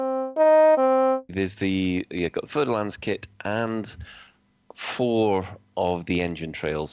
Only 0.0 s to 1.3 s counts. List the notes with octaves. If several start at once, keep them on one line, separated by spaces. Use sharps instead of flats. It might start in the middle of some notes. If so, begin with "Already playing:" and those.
Already playing: C4
D#4
C4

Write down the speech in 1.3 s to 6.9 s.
There's the yeah, got the Fer-de-Lance kit and four of the engine trails.